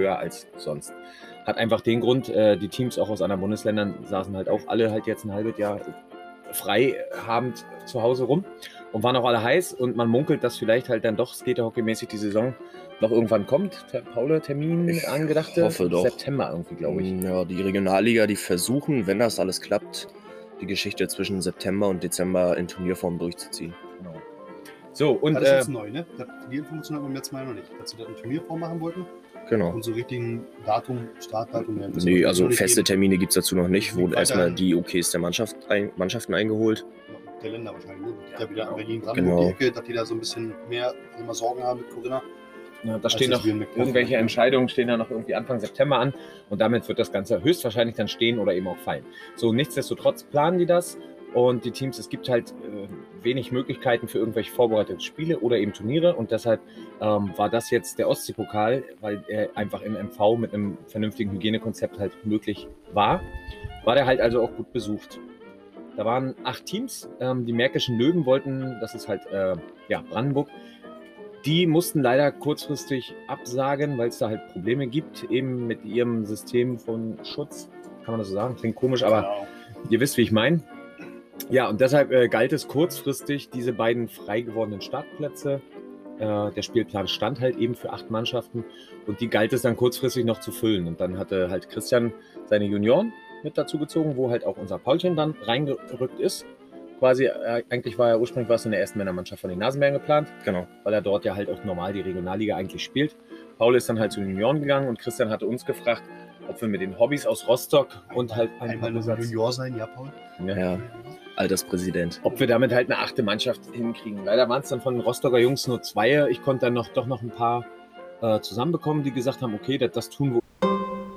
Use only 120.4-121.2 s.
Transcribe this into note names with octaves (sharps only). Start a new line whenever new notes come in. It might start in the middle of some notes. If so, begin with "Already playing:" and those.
G3 C5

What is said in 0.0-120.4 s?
höher als sonst. Hat einfach den Grund, äh, die Teams auch aus anderen Bundesländern saßen halt auch alle halt jetzt ein halbes Jahr frei habend zu Hause rum und waren auch alle heiß und man munkelt, dass vielleicht halt dann doch skaterhockeymäßig die Saison noch irgendwann kommt. Ter Paule, Termin Ich angedachte? hoffe doch. September irgendwie, glaube ich. Ja, die Regionalliga, die versuchen, wenn das alles klappt, die Geschichte zwischen September und Dezember in Turnierform durchzuziehen. Genau. So, und das ist äh, jetzt neu, ne? Die Information hatten wir beim letzten Mal noch nicht. Dass sie das in Turnierform machen wollten Genau. und so richtigen Datum, Startdatum. werden das Nee, also feste geben. Termine gibt es dazu noch nicht. Wurde Weiter- erstmal die OKs der Mannschaft ein, Mannschaften eingeholt. Der Länder wahrscheinlich. Ne? Ja, Ja, wieder genau. in Berlin dran Genau. die Ecke, dass die da so ein bisschen mehr immer Sorgen haben mit Corinna. ja, da stehen als noch irgendwelche Entscheidungen, stehen da noch irgendwie Anfang September an und damit wird das Ganze höchstwahrscheinlich dann stehen oder eben auch fallen. So, nichtsdestotrotz planen die das und die Teams, es gibt halt äh, wenig Möglichkeiten für irgendwelche vorbereiteten Spiele oder eben Turniere und deshalb ähm, war das jetzt der Ostseepokal, weil er einfach im MV mit einem vernünftigen Hygienekonzept halt möglich war, war der halt also auch gut besucht. Da waren acht Teams. Ähm, die Märkischen Löwen wollten, das ist halt äh, ja, Brandenburg, die mussten leider kurzfristig absagen, weil es da halt Probleme gibt, eben mit ihrem System von Schutz. Kann man das so sagen? Klingt komisch, aber Genau. Ihr wisst, wie ich meine. Ja, und deshalb äh, galt es kurzfristig, diese beiden frei gewordenen Startplätze. Äh, der Spielplan stand halt eben für acht Mannschaften und die galt es dann kurzfristig noch zu füllen. Und dann hatte halt Christian seine Junioren mit dazu gezogen, wo halt auch unser Paulchen dann reingerückt ist. Quasi, äh, eigentlich war er ursprünglich was in der ersten Männermannschaft von den Nasenbären geplant, Genau. weil er dort ja halt auch normal die Regionalliga eigentlich spielt. Paul ist dann halt zu den Junioren gegangen und Christian hatte uns gefragt, ob wir mit den Hobbys aus Rostock und halt ein Einmal nur Junior sein, ja, Paul? Ja. Ja, Alterspräsident. ob wir damit halt eine achte Mannschaft hinkriegen. Leider waren es dann von den Rostocker Jungs nur zwei. Ich konnte dann noch doch noch ein paar äh, zusammenbekommen, die gesagt haben, okay, das, das tun wir